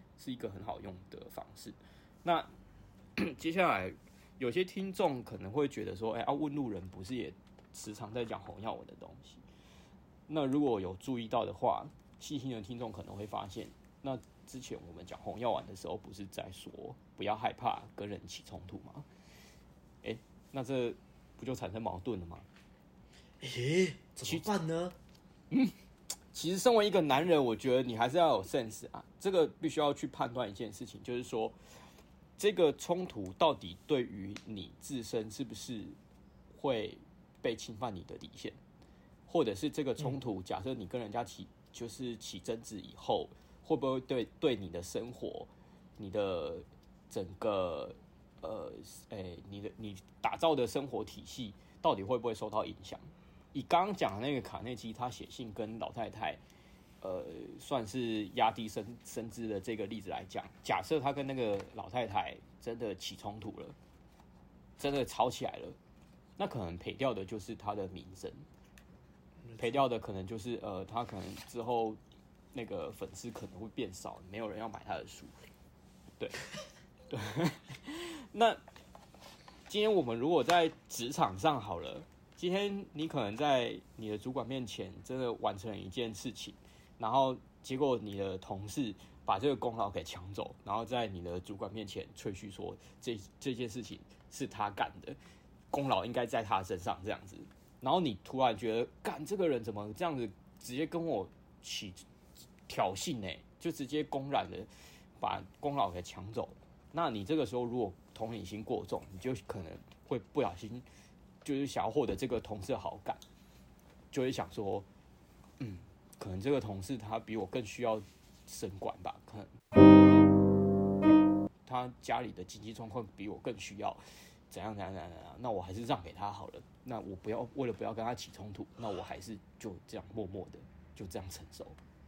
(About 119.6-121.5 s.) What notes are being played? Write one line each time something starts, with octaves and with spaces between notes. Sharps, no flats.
G1 G2 G3 C4 D#4 G4
D#4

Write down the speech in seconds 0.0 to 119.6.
是一个很好用的方式。那接下来有些听众可能会觉得说，哎，啊，问路人不是也时常在讲洪耀文的东西？那如果有注意到的话，细心的听众可能会发现，那之前我们讲洪耀文的时候，不是在说不要害怕跟人起冲突吗？哎，那这。不就产生矛盾了吗？诶，怎么办呢？嗯，其实身为一个男人，我觉得你还是要有 sense 啊。这个必须要去判断一件事情，就是说，这个冲突到底对于你自身是不是会被侵犯你的底线，或者是这个冲突，假设你跟人家起就是起争执以后，会不会对对你的生活、你的整个。呃，诶、你的你打造的生活体系到底会不会受到影响？以刚刚讲的那个卡内基，他写信跟老太太，呃，算是压低身身姿的这个例子来讲，假设他跟那个老太太真的起冲突了，真的吵起来了，那可能赔掉的就是他的名声，赔掉的可能就是呃，他可能之后那个粉丝可能会变少，没有人要买他的书，对。对，那今天我们如果在职场上好了，今天你可能在你的主管面前真的完成了一件事情，然后结果你的同事把这个功劳给抢走，然后在你的主管面前吹嘘说这这件事情是他干的，功劳应该在他身上这样子，然后你突然觉得干这个人怎么这样子直接跟我起挑衅呢？就直接公然的把功劳给抢走。那你这个时候如果同理心过重，你就可能会不小心，就是想要获得这个同事的好感，就会想说，嗯，可能这个同事他比我更需要升官吧，可能